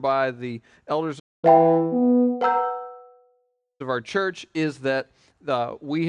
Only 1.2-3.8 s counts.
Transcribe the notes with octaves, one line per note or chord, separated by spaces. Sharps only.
E3 B4 E5 G5 B5
B3
B4 F#5 A#5 E6 G6